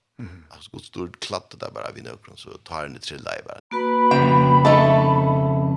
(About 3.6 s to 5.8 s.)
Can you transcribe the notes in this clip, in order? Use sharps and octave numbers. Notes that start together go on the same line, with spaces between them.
A#3 F#4 B4 B5
F2 C#3 G5
A3 D#4 A4 E5 A5